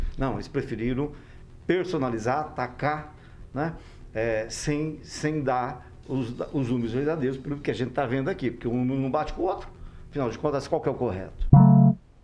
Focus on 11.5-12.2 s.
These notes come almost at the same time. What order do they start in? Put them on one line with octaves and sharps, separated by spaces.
C#3 F#3 A3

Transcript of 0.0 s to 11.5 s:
Não, eles preferiram personalizar, atacar, né? É, sem, sem dar os, os números verdadeiros, pelo que a gente está vendo aqui, porque um não bate com o outro. Afinal de contas, qual que é o correto?